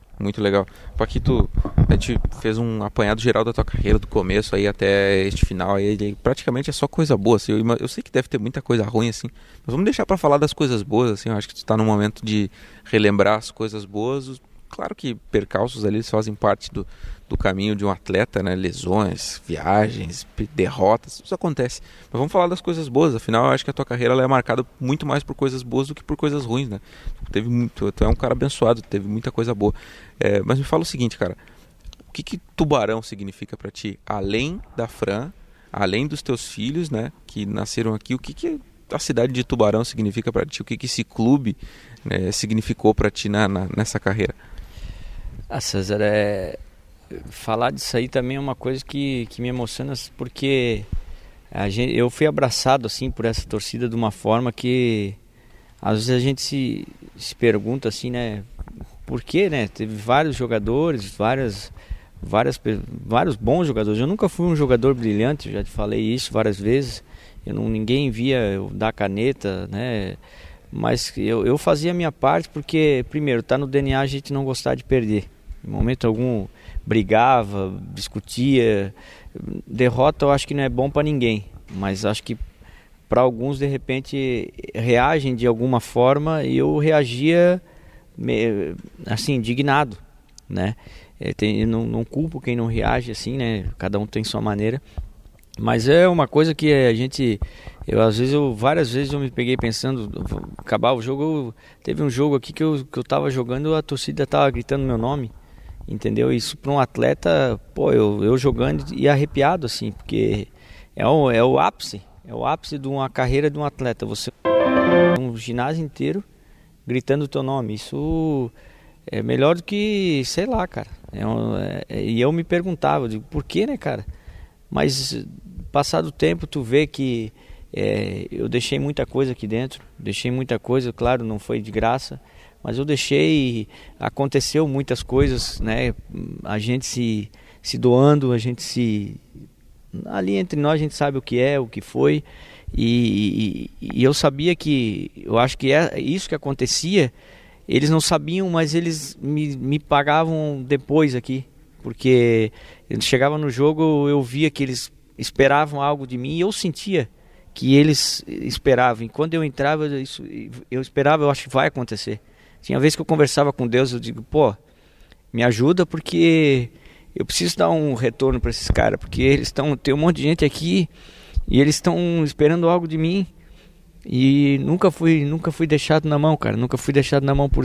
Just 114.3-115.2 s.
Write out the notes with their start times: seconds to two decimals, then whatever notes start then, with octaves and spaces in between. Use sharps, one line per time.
114.45 E4 C5
114.60 D5
114.66 C4
114.76 D5
114.87 F3 C5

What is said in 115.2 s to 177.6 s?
um ginásio inteiro gritando o teu nome. Isso é melhor do que, sei lá, cara. É um- é- e eu me perguntava, eu digo, por que, né, cara? Mas passado o tempo, tu vê que, é, eu deixei muita coisa aqui dentro, deixei muita coisa, claro, não foi de graça, mas eu deixei, aconteceu muitas coisas, né? A gente se, se doando, a gente se. Ali entre nós a gente sabe o que é, o que foi, e, e, e eu sabia que, eu acho que é isso que acontecia, eles não sabiam, mas eles me, me pagavam depois aqui, porque eu chegava no jogo, eu via que eles esperavam algo de mim e eu sentia que eles esperavam. E quando eu entrava, isso, eu esperava, eu acho que vai acontecer. Tinha vez que eu conversava com Deus, eu digo, pô, me ajuda porque eu preciso dar um retorno para esses caras, porque eles estão, tem um monte de gente aqui e eles estão esperando algo de mim. E nunca fui, nunca fui deixado na mão, cara, nunca fui deixado na mão por